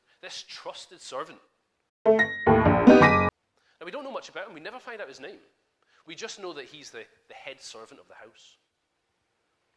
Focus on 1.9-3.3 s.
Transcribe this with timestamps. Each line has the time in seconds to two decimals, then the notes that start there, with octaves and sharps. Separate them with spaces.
2.06 A3
2.19 A#6
2.46 D#2 A2
2.65 A#1
2.87 B3 D#4 G4
3.01 F#1 G#5 D6 A#6 B6 D#7